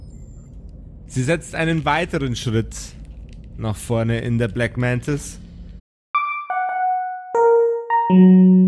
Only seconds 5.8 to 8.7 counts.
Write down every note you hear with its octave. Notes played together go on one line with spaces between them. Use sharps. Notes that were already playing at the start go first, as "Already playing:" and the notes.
D6
F#5
F#5
A#4
A#5
F#3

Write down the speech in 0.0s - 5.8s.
Sie setzt einen weiteren Schritt nach vorne in der Black Mantis